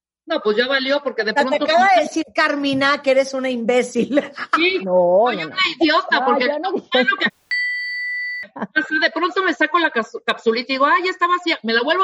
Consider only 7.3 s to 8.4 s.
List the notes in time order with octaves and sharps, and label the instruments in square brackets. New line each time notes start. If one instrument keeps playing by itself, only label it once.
[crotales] B6